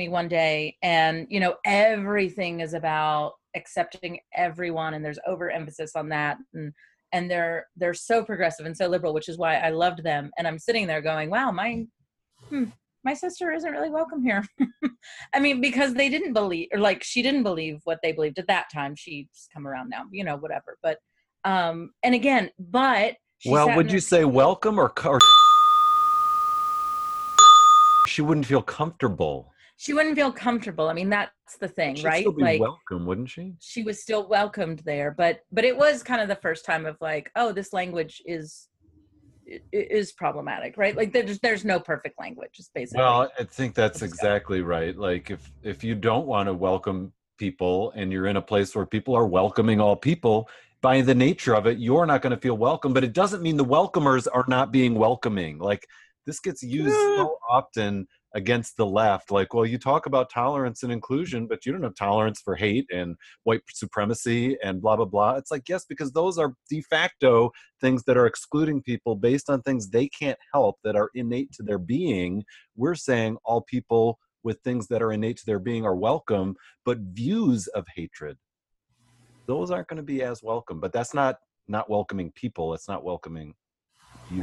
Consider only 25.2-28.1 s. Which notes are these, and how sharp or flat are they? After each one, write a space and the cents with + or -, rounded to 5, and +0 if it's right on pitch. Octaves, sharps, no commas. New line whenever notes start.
D#6 -20
D#6 -15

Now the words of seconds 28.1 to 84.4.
she wouldn't feel comfortable? she wouldn't feel comfortable? I mean, that's the thing, She'd right? still be Like, welcome, wouldn't she? she was still welcomed there, but but it was kind of the first time of like, oh, this language is is problematic, right? Like there's there's no perfect language. It's basically Well, I think that's exactly right. Like if if you don't want to welcome people and you're in a place where people are welcoming all people, by the nature of it, you're not going to feel welcome, but it doesn't mean the welcomers are not being welcoming. Like this gets used so often against the left like well you talk about tolerance and inclusion but you don't have tolerance for hate and white supremacy and blah blah blah. It's like yes because those are de facto things that are excluding people based on things they can't help that are innate to their being. We're saying all people with things that are innate to their being are welcome but views of hatred those aren't going to be as welcome. But that's not not welcoming people. It's not welcoming you.